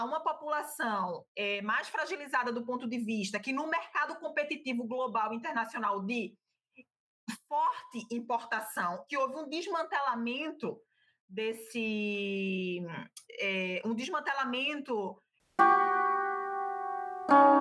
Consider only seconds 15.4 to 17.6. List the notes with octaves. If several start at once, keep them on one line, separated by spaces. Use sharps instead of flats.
F#4 G4
C#4 D#4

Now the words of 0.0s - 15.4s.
uma população é, mais fragilizada do ponto de vista que no mercado competitivo global internacional de forte importação, que houve um desmantelamento desse é, um desmantelamento